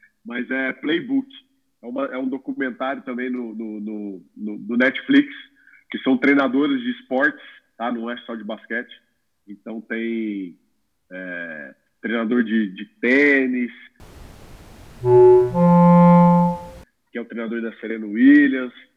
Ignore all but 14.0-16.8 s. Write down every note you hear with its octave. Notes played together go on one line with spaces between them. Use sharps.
B2
F3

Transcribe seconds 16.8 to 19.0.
que é o treinador da Serena Williams,